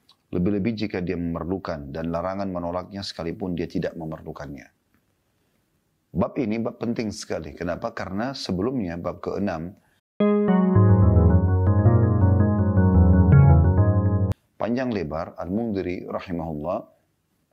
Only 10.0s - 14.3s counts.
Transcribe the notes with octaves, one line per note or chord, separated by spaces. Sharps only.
G#3
F#3
G#2
F#2
E2
E2
F#2
F#2
G#2
G#2
A#2
G#2
F#2
G#2
F#2
F#2
E2
F#2
C#3
E2
F#2
G#2
G#2